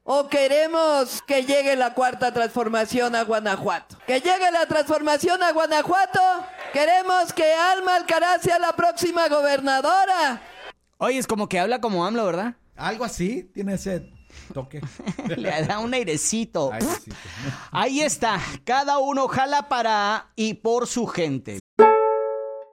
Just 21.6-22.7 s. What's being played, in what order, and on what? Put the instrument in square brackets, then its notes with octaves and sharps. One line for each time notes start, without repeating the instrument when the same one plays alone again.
[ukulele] A4 C#5 A5